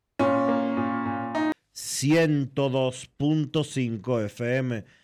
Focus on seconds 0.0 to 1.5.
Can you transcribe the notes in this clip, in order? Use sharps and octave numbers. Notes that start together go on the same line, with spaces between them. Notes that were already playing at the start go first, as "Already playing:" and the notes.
A#2 C#4
A#3
A#2
A#2
D#4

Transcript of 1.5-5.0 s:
102.5 FM